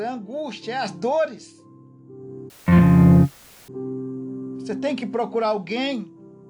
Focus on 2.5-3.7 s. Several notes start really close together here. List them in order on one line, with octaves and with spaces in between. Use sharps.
F2 F3 A2 C#3